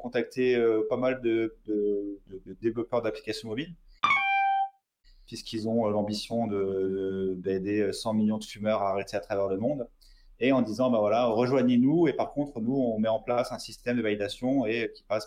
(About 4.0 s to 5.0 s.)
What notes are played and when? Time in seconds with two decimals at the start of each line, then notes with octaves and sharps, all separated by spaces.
4.04 D6
4.10 C#6
4.16 G5